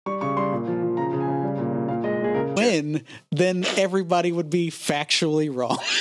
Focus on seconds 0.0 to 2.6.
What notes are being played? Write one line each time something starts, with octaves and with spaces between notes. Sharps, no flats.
G3 C#6
C#3 C#6
G3 C6
A#2
F3
F3
C#3 A#5
C#3
G#5
C#3
G3
A#2
A#2
A#2 F5
G#3 D#5
A#2
G#4
C#3 A#4